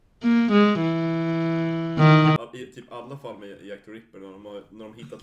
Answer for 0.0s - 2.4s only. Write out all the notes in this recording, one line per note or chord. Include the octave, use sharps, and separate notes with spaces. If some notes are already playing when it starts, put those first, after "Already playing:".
A#3
G#3
E3
D#3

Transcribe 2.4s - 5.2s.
i, I typ alla fall med Jack the Ripper, när de har, när de hittat